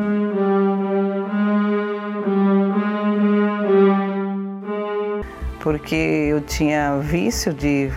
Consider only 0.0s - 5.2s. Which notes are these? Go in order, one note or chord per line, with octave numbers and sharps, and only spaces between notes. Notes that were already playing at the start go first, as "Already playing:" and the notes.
Already playing: G#3
G3
G3
G#3
G3
G#3
G#3
G3
G#3